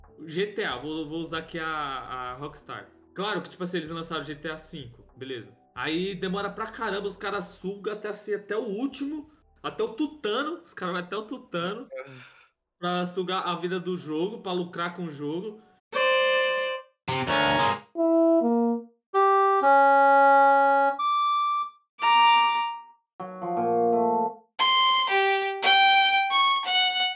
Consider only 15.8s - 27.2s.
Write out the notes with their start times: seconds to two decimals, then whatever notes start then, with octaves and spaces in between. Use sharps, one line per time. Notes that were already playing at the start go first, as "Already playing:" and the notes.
15.93 C5 D5
17.08 C3
17.27 D2 C#4 A#4
17.59 G#3 A#3
17.97 E4
18.42 A#3
19.14 G4
19.62 C#4
20.99 D6
22.00 A#5 D6
23.20 F#3
23.42 F3
23.57 A#2
23.92 A3
24.59 C6
25.09 G4
25.62 G5
26.30 C#6
26.65 F#5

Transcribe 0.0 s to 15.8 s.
GTA, vou, vou usar aqui a, a Rockstar. Claro que, tipo assim, eles lançaram GTA V, beleza. Aí demora pra caramba, os caras sugam até, assim, até o último, até o tutano, os caras vão até o tutano pra sugar a vida do jogo, pra lucrar com o jogo,